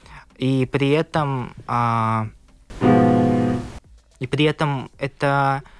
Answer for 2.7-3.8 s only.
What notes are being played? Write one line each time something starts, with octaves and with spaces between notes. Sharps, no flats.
G#2 B2 F3 G#3 B3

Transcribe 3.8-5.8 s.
и при этом это